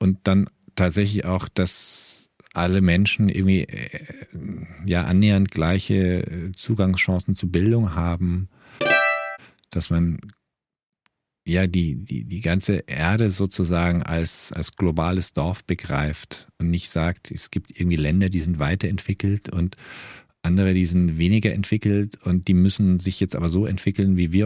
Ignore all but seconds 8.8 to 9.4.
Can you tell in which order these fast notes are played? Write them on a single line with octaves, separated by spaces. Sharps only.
D5 G5 E5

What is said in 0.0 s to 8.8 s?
Und dann tatsächlich auch, dass alle Menschen irgendwie äh, ja annähernd gleiche äh, Zugangschancen zu Bildung haben,